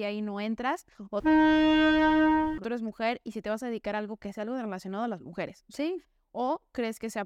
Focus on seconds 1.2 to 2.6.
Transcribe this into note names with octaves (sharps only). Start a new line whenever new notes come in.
D#4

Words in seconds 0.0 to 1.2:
y ahí no entras, o